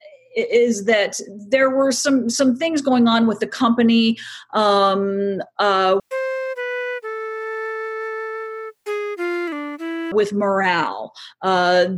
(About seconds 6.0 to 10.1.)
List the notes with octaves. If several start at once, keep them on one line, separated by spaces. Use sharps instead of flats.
C5
B4
A4
G#4
F4
E4
D4
E4